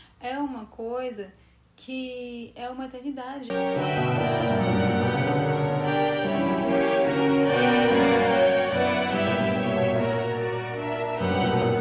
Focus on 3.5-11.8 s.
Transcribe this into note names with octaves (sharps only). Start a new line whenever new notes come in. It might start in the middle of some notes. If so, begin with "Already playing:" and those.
Already playing: F#3 C#4 G4 A#4 C#5
D3 F#4 B4 E5 G5
B2
A#2 E4 A#4 D5 G5
A#2
G2
F#2 G4 A#4 D5 F#5
A#2
G2
A#2
B2 G4 B4 F#5
C#3
D3
D4 A#4 C#5
D4 G4 A#4 D5 G5
G3 C#4 E4 G4 C#5
E3
F#3
E3 A#3 C#4 G4 C#5
D3 C#4 F#4 A#4
B2 B3 F#4 A#4 D5 G5
A#2
G2 A#3 C#4 F#4 B4 D5
F#2
G2
F#4 C#5 G5
F#2 B3 E4 B4 D5 F#5
G2 B3 E4 G4 B4 E5
A#2
G2
G2 G4 C#5 E5
A#2
B2
B2
A#2 F#4 A#4 C#5
F#4 A#4 D5
D4 A#4 E5
F#2 G4 B4 F#5
G2
A#2
B2
A#2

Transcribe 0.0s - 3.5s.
é uma coisa que é uma eternidade.